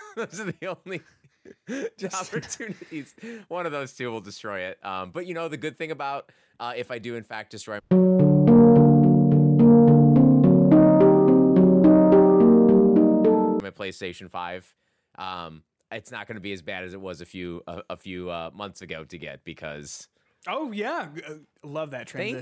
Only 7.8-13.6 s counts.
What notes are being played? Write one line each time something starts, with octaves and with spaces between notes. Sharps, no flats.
F#3
D3
A#3
D3
F#3
D3
A#3
D3
C4
F#3
D#4
G4
C4
F#3
D#4
G4
A#3
G3
D#4
A4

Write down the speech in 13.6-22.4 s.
my PlayStation Five, um, it's not going to be as bad as it was a few a, a few uh, months ago to get because Oh yeah, Uh, love that transition.